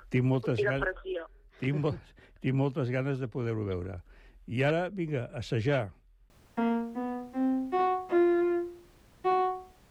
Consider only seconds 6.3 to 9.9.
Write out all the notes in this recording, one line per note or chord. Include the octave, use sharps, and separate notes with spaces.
A#3
B3
C4
F#4
F4
F#4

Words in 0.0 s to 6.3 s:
tinc moltes, ganes, tinc, tinc moltes ganes de poder-ho veure. I ara, vinga, assajar.